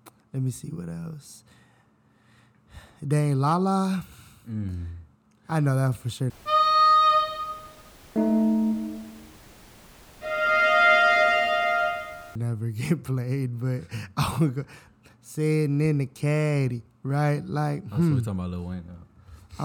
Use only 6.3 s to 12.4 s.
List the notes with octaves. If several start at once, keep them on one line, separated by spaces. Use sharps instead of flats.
D#5
A3 D#4
D#5 F5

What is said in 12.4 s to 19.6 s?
never get played, but I would go sitting in the caddy, right? Like, Oh, so hmm. we talking about Lil Wayne now.